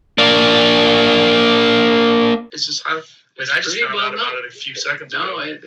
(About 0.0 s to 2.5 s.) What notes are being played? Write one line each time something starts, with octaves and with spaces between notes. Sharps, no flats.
A#3 D4